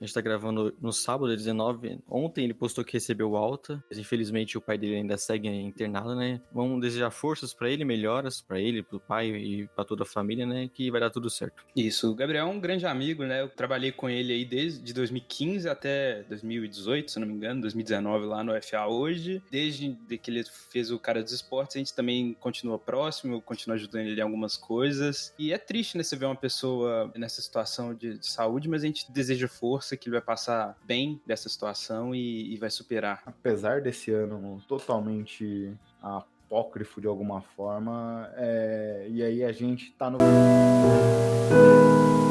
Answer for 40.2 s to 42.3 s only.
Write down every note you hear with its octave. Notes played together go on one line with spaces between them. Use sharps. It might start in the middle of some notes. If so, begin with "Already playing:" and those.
Already playing: B2 G3 B3 E4 E5
A#2 G3 A#3
D#3 G#3 B3 B4